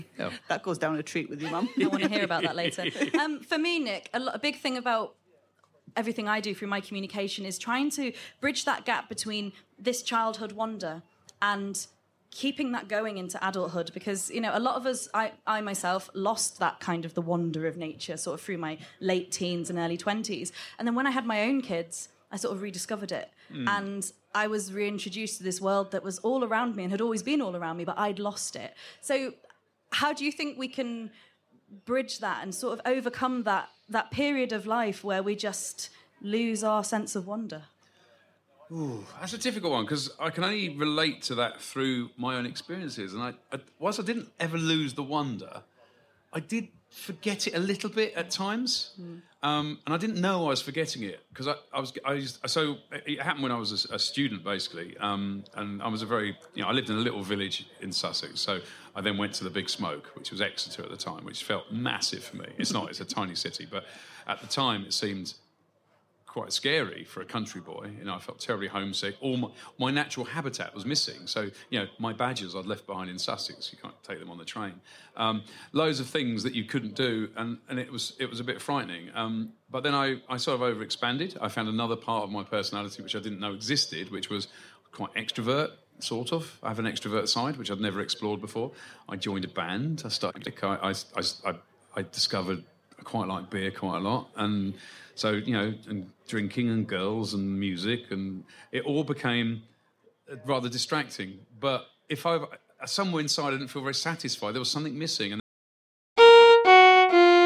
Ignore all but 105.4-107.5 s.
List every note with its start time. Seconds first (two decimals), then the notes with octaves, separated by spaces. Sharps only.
106.18 A#4
106.66 F#4
107.11 F4